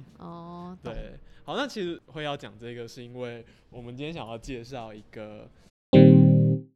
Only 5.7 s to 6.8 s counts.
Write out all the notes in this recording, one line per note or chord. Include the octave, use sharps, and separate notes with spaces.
A#2 D#3 G3 C4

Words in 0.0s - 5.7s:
哦，对，好，那其实会要讲这个，是因为我们今天想要介绍一个